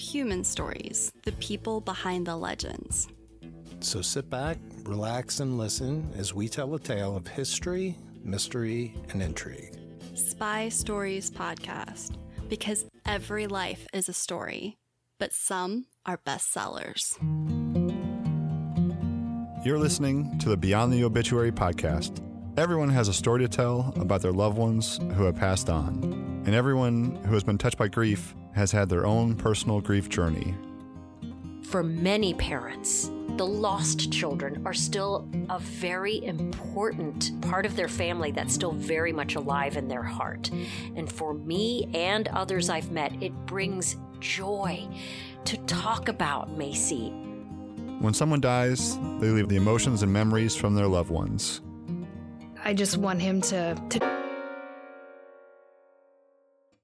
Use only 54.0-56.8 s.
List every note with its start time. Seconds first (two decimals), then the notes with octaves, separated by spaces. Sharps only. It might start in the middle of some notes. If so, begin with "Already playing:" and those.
54.01 C4 C#4 F#4 A#4 C#5 D5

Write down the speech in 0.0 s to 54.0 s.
human stories, the people behind the legends. So sit back, relax, and listen as we tell a tale of history, mystery, and intrigue. Spy Stories Podcast, because every life is a story, but some are bestsellers. You're listening to the Beyond the Obituary podcast. Everyone has a story to tell about their loved ones who have passed on, and everyone who has been touched by grief has had their own personal grief journey. For many parents, the lost children are still a very important part of their family that's still very much alive in their heart. And for me and others I've met, it brings joy to talk about Macy. When someone dies, they leave the emotions and memories from their loved ones. I just want him to to